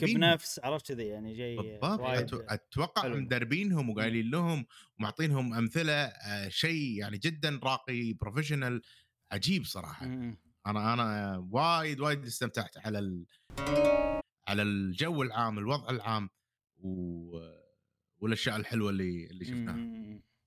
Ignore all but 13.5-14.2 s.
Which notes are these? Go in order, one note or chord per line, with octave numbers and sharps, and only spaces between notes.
C#3
D3
D#4
C#4